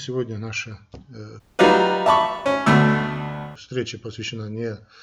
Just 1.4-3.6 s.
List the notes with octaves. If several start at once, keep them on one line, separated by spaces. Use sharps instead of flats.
F#3 G3 D#4 F4 B4
E5 A5 B5 C#6
C#4
D2 B2 A3 E6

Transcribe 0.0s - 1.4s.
сегодня, наша э,